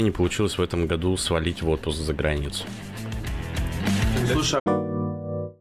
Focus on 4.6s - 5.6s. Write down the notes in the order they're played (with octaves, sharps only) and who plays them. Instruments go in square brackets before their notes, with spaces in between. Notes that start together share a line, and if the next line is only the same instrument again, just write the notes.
[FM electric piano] G2 D#3 A#3 F#4 B4 D5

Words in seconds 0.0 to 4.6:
не получилось в этом году свалить в отпуск за границу. Слушай,